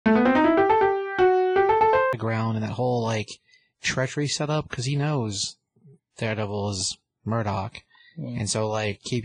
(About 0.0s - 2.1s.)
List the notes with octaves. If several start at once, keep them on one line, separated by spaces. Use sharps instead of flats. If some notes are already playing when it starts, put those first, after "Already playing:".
A3
B3
C4
D#4
E4
G4
A4
G4
F#4
G4
A4
A4
C5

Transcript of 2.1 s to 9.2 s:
of ground and that whole like treachery setup because he knows Daredevil is Murdock, yeah. and so like keep